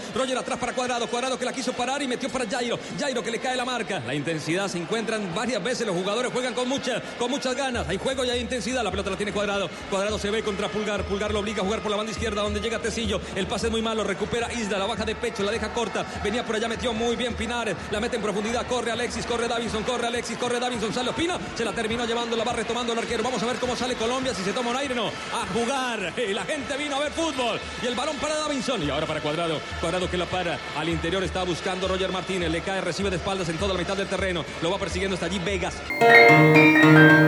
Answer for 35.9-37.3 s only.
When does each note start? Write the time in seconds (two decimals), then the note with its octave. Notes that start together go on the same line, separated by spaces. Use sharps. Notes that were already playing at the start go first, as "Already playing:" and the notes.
Already playing: C7
36.01 A#3
36.10 A#6
36.15 C7
36.29 D#3
36.55 D#4 D7
36.75 A#6
36.83 D#3
36.96 G6
37.10 D#3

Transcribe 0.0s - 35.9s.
Roger atrás para Cuadrado. Cuadrado que la quiso parar y metió para Jairo. Jairo que le cae la marca. La intensidad se encuentran varias veces. Los jugadores juegan con, mucha, con muchas ganas. Hay juego y hay intensidad. La pelota la tiene Cuadrado. Cuadrado se ve contra Pulgar. Pulgar lo obliga a jugar por la banda izquierda donde llega Tecillo. El pase es muy malo. Recupera Isla. La baja de pecho. La deja corta. Venía por allá. Metió muy bien Pinares. La mete en profundidad. Corre Alexis. Corre Davinson. Corre Alexis. Corre Davinson. Sale Ospina. Se la terminó llevando. La va retomando el arquero. Vamos a ver cómo sale Colombia. Si se toma un aire no. A jugar. La gente vino a ver fútbol. Y el balón para Davinson. Y ahora para Cuadrado. Cuadrado que la para. Al interior está buscando Roger Martínez. Le cae. Recibe de espaldas en toda la mitad del terreno. Lo va persiguiendo hasta allí Vegas.